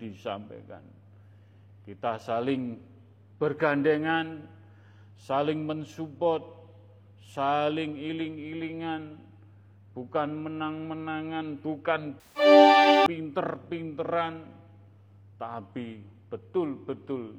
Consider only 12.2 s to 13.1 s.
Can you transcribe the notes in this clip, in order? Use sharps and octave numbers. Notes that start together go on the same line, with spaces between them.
D4 G4 D5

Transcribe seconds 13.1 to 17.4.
pinter-pinteran, tapi betul-betul